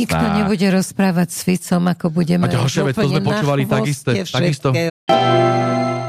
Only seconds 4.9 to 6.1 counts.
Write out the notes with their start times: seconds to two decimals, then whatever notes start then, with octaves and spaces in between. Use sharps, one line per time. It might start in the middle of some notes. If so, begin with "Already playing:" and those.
5.09 B2 F3 G3 B3 F4 E5 G5 C7